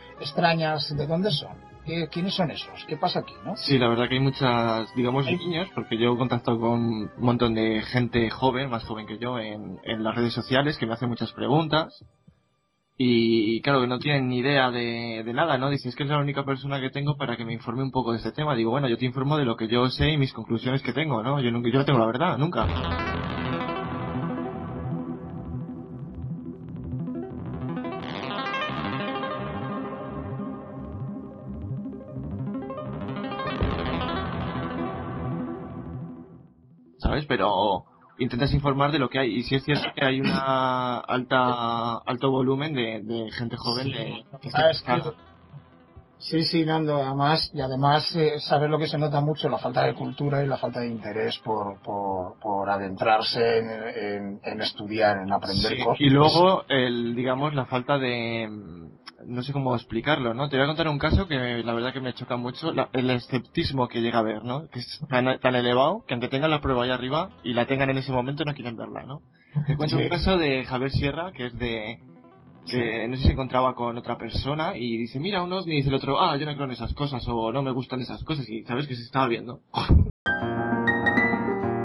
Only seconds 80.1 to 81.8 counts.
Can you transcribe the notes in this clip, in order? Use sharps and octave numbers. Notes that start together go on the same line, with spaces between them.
B1 G6
A#2
B1
A#3
B1 A#6
B1 A#6
A#3 B6
A#3
G3
A#2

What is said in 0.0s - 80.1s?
extrañas, ¿de dónde son? ¿Quiénes son esos? ¿Qué pasa aquí, no? Sí, la verdad que hay muchas, digamos, niños, porque yo he contactado con un montón de gente joven, más joven que yo, en, en las redes sociales, que me hacen muchas preguntas. Y claro, que no tienen ni idea de, de nada, ¿no? Dices que es la única persona que tengo para que me informe un poco de este tema. Digo, bueno, yo te informo de lo que yo sé y mis conclusiones que tengo, ¿no? Yo, nunca, yo no tengo la verdad, nunca. ¿Sabes? Pero intentas informar de lo que hay. Y si es cierto que hay una alta alto volumen de, de gente joven de, que está ah, Sí, sí, Nando, además, y además eh, saber lo que se nota mucho, la falta de cultura y la falta de interés por, por, por adentrarse en, en, en, estudiar, en aprender sí, cosas. Y luego, el, digamos, la falta de, no sé cómo explicarlo, ¿no? Te voy a contar un caso que la verdad que me choca mucho, la, el escepticismo que llega a ver, ¿no? Que es tan, tan, elevado que aunque tengan la prueba ahí arriba y la tengan en ese momento no quieren verla, ¿no? Te cuento sí. un caso de Javier Sierra, que es de, que no sé si se encontraba con otra persona y dice, mira un ovni y dice el otro, ah, yo no creo en esas cosas o no me gustan esas cosas y sabes que se estaba viendo.